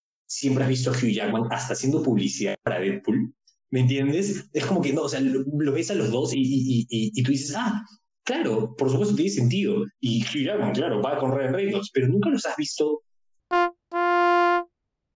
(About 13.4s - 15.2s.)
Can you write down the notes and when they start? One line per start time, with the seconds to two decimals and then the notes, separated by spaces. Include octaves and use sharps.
13.52 F4
13.94 F4